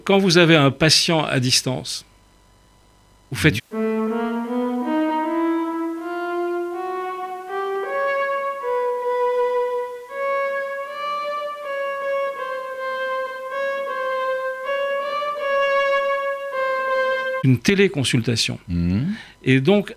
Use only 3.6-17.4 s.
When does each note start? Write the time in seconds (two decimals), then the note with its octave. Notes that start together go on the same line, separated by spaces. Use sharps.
3.72 A3
4.10 A#3
4.47 B3
4.85 D#4
5.23 E4
5.98 F4
6.73 F#4
7.49 G4
7.86 C#5
8.62 B4
9.00 B4
10.12 C#5
10.88 D5
11.63 C#5
12.01 C#5
12.38 C5
12.76 C5
13.52 C#5
13.89 C5
14.64 C#5
15.02 D5
15.39 C#5
16.53 C5
16.90 C5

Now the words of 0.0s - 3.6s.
quand vous avez un patient à distance, vous faites